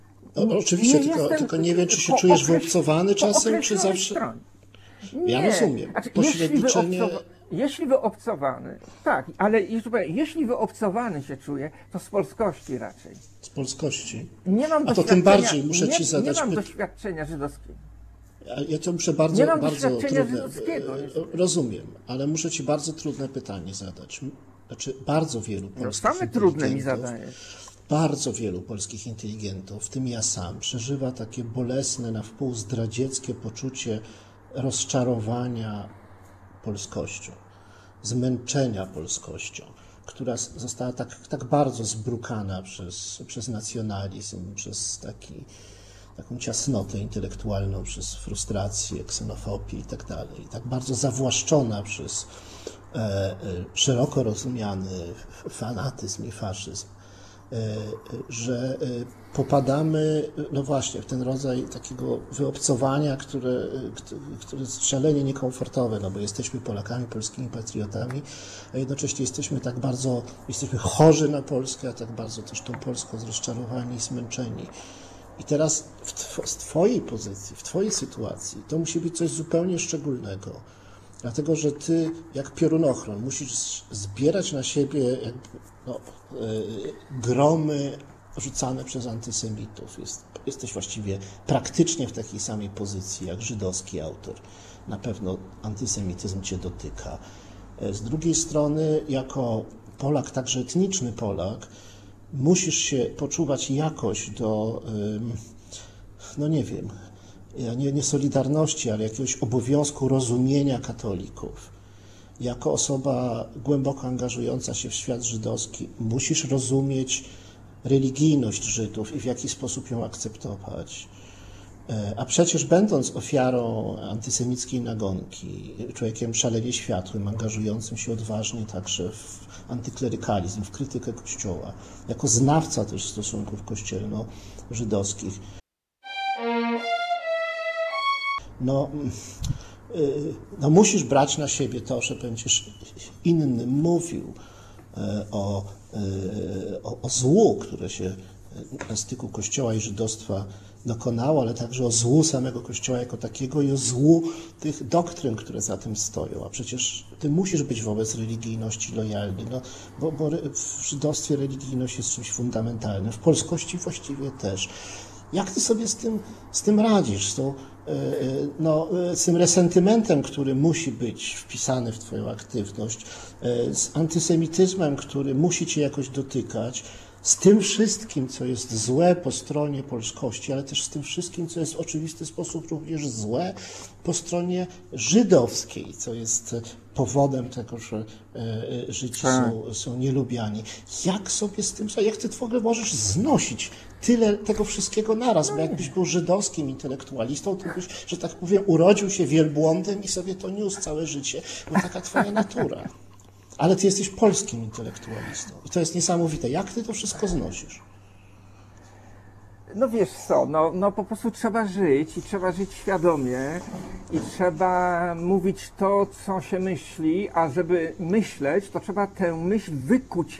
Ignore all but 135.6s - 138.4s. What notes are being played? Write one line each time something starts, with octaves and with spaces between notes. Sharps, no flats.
G5
A#3
F5
E5
C#6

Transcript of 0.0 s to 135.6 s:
O, oczywiście, Nie tylko, jestem tylko nie wiem, czy się czujesz wyobcowany czasem, czy zawsze... stronie. Ja Nie. rozumiem. Znaczy, Pośredniczenie- jeśli, wyobcowa- jeśli wyobcowany, tak, ale jeśli wyobcowany się czuję, to z polskości raczej. z polskości. Nie mam A to tym bardziej muszę nie, ci zadać Nie mam pyt- doświadczenia żydowskiego. Ja- Ja to muszę bardzo, Nie mam bardzo doświadczenia trudne. żydowskiego e. Rozumiem, ale muszę ci bardzo trudne pytanie zadać. Znaczy, bardzo wielu No, polskich same trudne mi zadajesz. Bardzo wielu polskich inteligentów, w tym ja sam, przeżywa takie bolesne, na wpół zdradzieckie poczucie rozczarowania polskością, zmęczenia polskością, która została tak, tak bardzo zbrukana przez, przez nacjonalizm, przez taki, taką ciasnotę intelektualną, przez frustrację, ksenofobię i tak dalej, tak bardzo zawłaszczona przez szeroko rozumiany fanatyzm i faszyzm, e, e, że e, popadamy, no właśnie, w ten rodzaj takiego wyobcowania, które, e, kt- które jest szalenie niekomfortowe, no bo jesteśmy Polakami, polskimi patriotami, a jednocześnie jesteśmy tak bardzo, jesteśmy chorzy na Polskę, a tak bardzo też tą Polską zrozczarowani i zmęczeni. I teraz w tw- z Twojej pozycji, w Twojej sytuacji, to musi być coś zupełnie szczególnego. Dlatego, że Ty, jak piorunochron, musisz zbierać na siebie no, e, gromy rzucane przez antysemitów. Jest, jesteś właściwie praktycznie w takiej samej pozycji jak żydowski autor. Na pewno antysemityzm Cię dotyka. E, Z drugiej strony, jako Polak, także etniczny Polak, musisz się poczuwać jakoś do, no nie wiem, nie, nie solidarności, ale jakiegoś obowiązku rozumienia katolików. Jako osoba głęboko angażująca się w świat żydowski, musisz rozumieć religijność Żydów i w jaki sposób ją akceptować. E, A przecież będąc ofiarą antysemickiej nagonki, człowiekiem szalenie światłym, angażującym się odważnie także w antyklerykalizm, w krytykę Kościoła, jako znawca też stosunków kościelno-żydowskich,